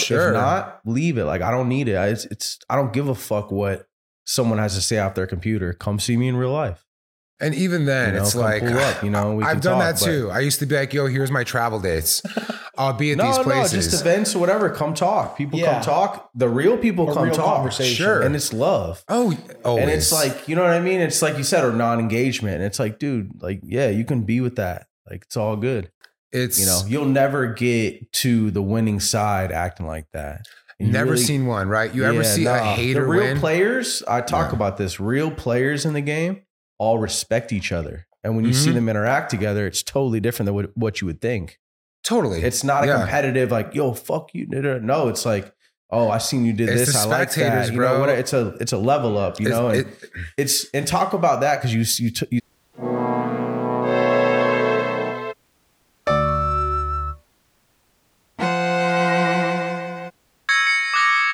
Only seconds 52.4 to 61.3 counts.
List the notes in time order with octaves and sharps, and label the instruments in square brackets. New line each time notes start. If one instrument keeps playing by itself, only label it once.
[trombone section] B2 [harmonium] D#3 F#3 A3 [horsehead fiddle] A#3
[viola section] A4 C5 E5 [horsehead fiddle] C#5
[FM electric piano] D2 F#4 C#6 [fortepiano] D5 [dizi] E6
[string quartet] F3 C5 F#5
[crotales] C#6 E6 G#6 A#6 C#7
C#7
D6 D#6 F#6 A#6